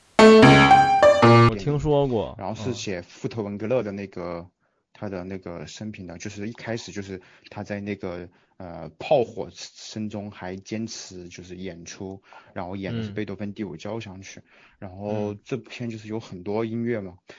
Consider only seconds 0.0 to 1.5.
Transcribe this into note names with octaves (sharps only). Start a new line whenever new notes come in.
A3
C#2
G5
D5
A#2